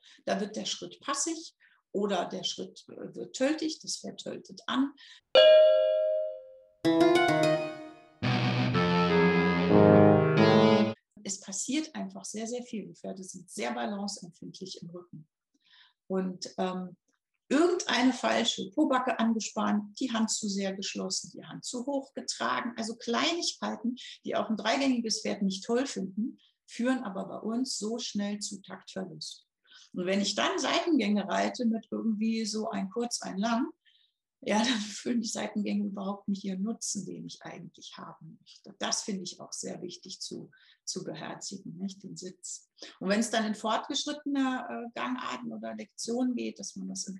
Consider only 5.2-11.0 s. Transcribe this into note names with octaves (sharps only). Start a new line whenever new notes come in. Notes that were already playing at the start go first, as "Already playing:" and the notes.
C5 D#5
E3
F4
F#5
D#3
D#5
C2 B2
F2 A4
F#3 E4 G#4
G#2 C3 D#3
A2 G#3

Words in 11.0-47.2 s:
Es passiert einfach sehr, sehr viel. Die Pferde sind sehr balanceempfindlich im Rücken. Und ähm, irgendeine falsche Pobacke angespannt, die Hand zu sehr geschlossen, die Hand zu hoch getragen, also Kleinigkeiten, die auch ein dreigängiges Pferd nicht toll finden, führen aber bei uns so schnell zu Taktverlust. Und wenn ich dann Seitengänge reite mit irgendwie so ein kurz, ein lang, ja, dann füllen die Seitengänge überhaupt nicht ihren Nutzen, den ich eigentlich haben möchte. Das finde ich auch sehr wichtig zu, zu beherzigen, nicht den Sitz. Und wenn es dann in fortgeschrittene äh, Gangarten oder Lektionen geht, dass man das im